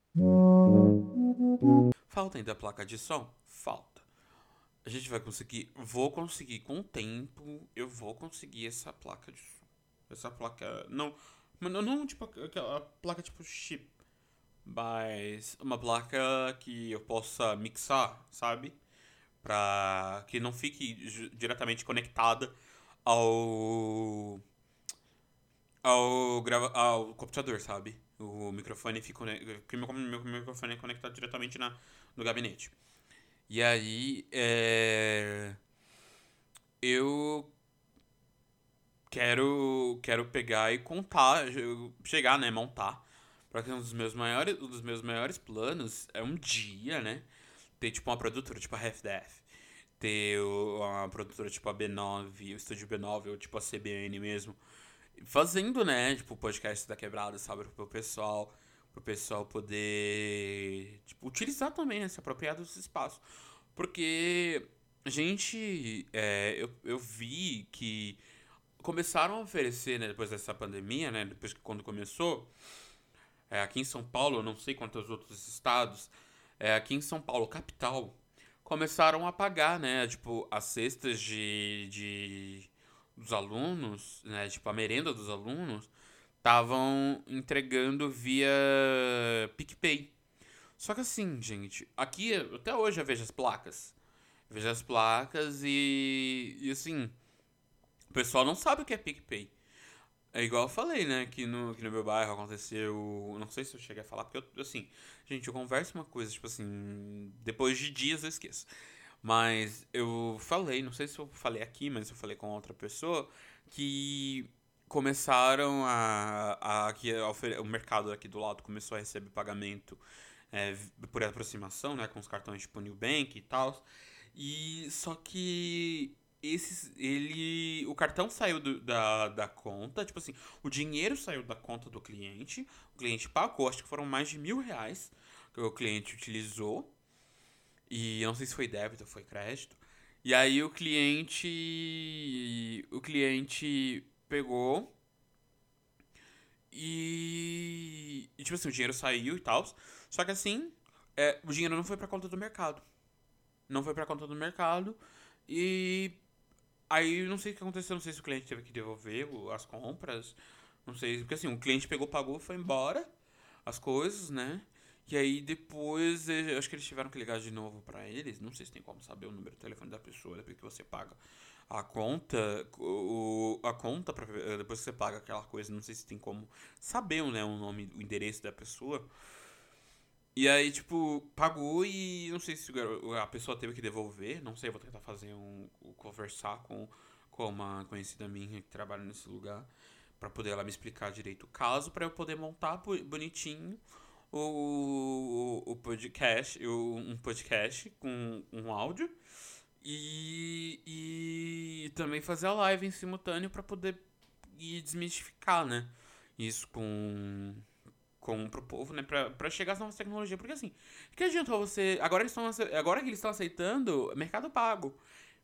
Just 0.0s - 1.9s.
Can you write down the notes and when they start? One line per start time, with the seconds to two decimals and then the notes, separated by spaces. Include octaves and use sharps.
0.15 E3
0.19 F#2 F#3
0.67 G#2
1.15 B3
1.38 B3
1.62 B2 C#4